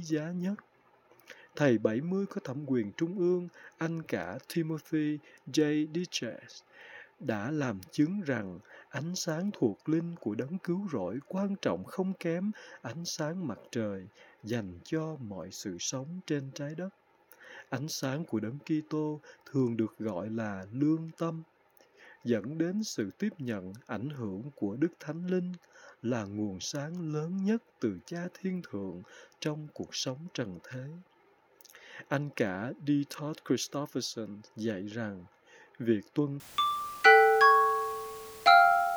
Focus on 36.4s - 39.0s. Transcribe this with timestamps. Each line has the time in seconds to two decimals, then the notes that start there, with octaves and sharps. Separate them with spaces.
36.58 D6
37.04 A4 G5 E6 F#6 B6
37.41 C#6 G#6
38.46 F5 G5 E6 F6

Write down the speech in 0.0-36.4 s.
giá nhất. Thầy 70 có thẩm quyền trung ương, anh cả Timothy J. Ditches, đã làm chứng rằng ánh sáng thuộc linh của đấng cứu rỗi quan trọng không kém ánh sáng mặt trời dành cho mọi sự sống trên trái đất. Ánh sáng của đấng Kitô thường được gọi là lương tâm, dẫn đến sự tiếp nhận ảnh hưởng của Đức Thánh Linh là nguồn sáng lớn nhất từ Cha Thiên Thượng trong cuộc sống trần thế. Anh cả D. Todd Christopherson dạy rằng việc tuân